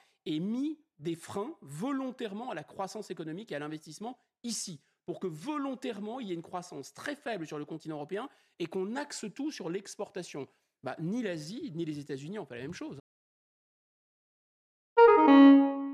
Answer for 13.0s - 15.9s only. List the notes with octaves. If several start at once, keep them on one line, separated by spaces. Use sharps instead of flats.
A#4
G#4
D#4
C#4